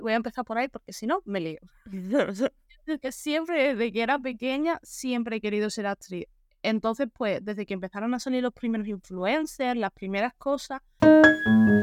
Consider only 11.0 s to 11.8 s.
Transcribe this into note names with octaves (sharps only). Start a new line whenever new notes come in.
D#4
G#6
A2
G#2